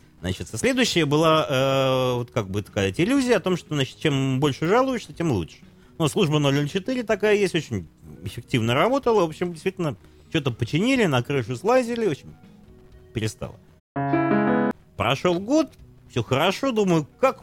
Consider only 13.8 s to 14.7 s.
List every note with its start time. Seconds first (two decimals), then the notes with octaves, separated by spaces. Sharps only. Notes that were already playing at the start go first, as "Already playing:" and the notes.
13.96 C#3
14.13 E4
14.31 G#3
14.47 B3